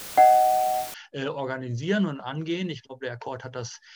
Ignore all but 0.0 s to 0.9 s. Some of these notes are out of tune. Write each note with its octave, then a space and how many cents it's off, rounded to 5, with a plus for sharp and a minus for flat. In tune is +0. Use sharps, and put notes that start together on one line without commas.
D#5 +5 F#5 +15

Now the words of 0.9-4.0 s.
äh, organisieren und angehen. Ich glaube, der Akkord hat das